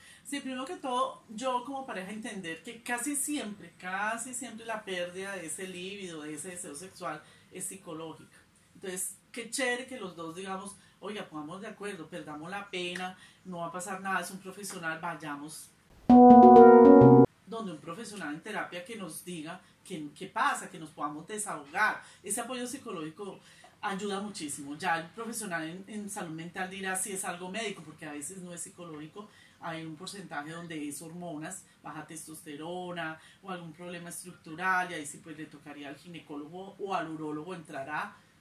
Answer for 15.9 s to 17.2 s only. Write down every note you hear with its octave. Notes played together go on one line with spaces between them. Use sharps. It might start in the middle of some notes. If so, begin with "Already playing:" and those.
B3
A#3
F#4
A#4
C#4
C3